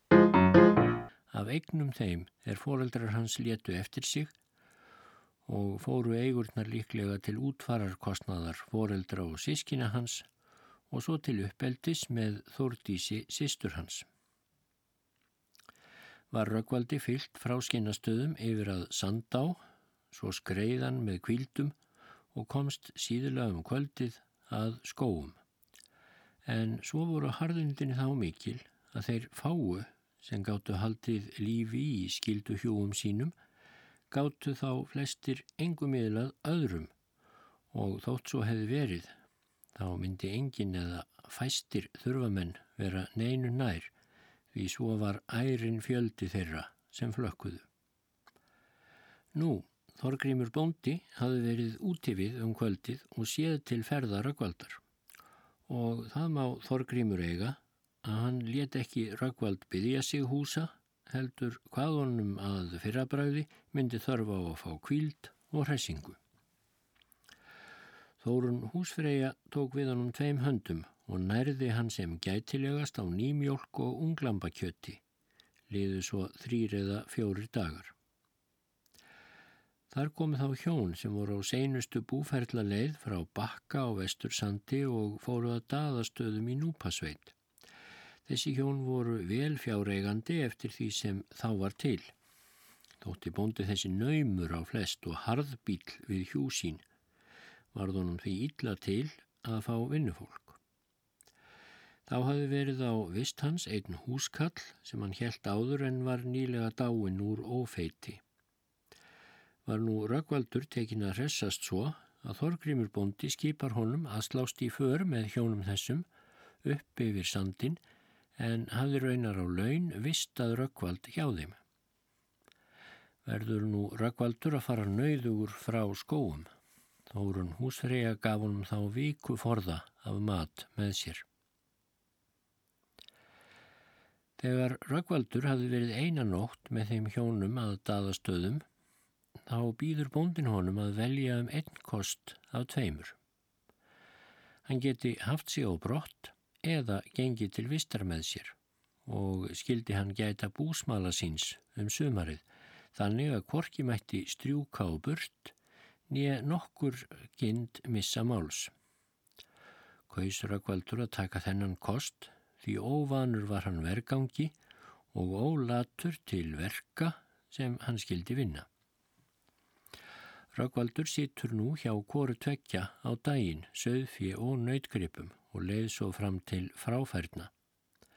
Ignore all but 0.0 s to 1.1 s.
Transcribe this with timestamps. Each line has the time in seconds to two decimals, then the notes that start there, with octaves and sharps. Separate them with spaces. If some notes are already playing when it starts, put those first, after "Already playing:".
0.11 F3 G#3
0.34 F#2
0.54 F3 G#3
0.77 A#1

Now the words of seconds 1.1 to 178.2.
af eignum þeim er foreldrar hans létu eftir sig og fóru eigurnar líklega til útfararkostnaðar foreldra og sískina hans og svo til uppeldis með þórdísi sístur hans. Var Röggvaldi fyllt frá skinnastöðum yfir að Sandá, svo skreiðan með kvildum og komst síðulega um kvöldið að skóum en svo voru harðundinni þá mikil að þeir fáu sem gáttu haldið lífi í skildu hjúum sínum gáttu þá flestir engum yðlað öðrum og þótt svo hefði verið þá myndi engin eða fæstir þurfamenn vera neinu nær því svo var ærin fjöldi þeirra sem flökkuðu. Nú, Þorgrymur Bóndi hafði verið útifið um kvöldið og séð til ferðar að kvöldar og það má Þorgrymur eiga að hann let ekki Röggvald byggja sig húsa heldur hvað honum að fyrrabræði myndi þörfa á að fá kvíld og hressingu. Þórun húsfreyja tók við hann um tveim höndum og nærði hann sem gætilegast á nýmjólk og unglambakjöti, liðu svo þrýr eða fjóri dagar. Þar komi þá hjón sem voru á seinustu búferðla leið frá bakka á vestursandi og fóru að daðastöðum í núpasveit. Þessi hjón voru vel fjáreigandi eftir því sem þá var til. Þótti bóndi þessi naumur á flest og harðbíl við hjúsín varðunum því illa til að fá vinnufólk. Þá hafi verið á vist hans einn húskall sem hann helt áður en var nýlega dáin úr ófeiti var nú Rökkvaldur tekin að hressast svo að Þorgrímur bóndi skipar honum að slást í för með hjónum þessum upp yfir sandin en hafði raunar á laun vistað rökkvald hjá þeim. Verður nú rökkvaldur að fara nauður frá skóum. Þórun húsfreyja gaf honum þá viku forða af mat með sér. Þegar rökkvaldur hafði verið einanótt með þeim hjónum að daðastöðum, þá býður bóndin honum að velja um einn kost af tveimur. Hann geti haft sig á brott eða gengi til vistar með sér og skildi hann gæta búsmala síns um sumarið þannig að korki mætti strjúka á burt nýja nokkur kind missa máls. Kaus Rökkvaldur að taka þennan kost því óvanur var hann vergangi og ólatur til verka sem hann skildi vinna. Rökkvaldur situr nú hjá kóru tvekja á daginn, söðfi og nautgripum og leið svo fram til fráfærna.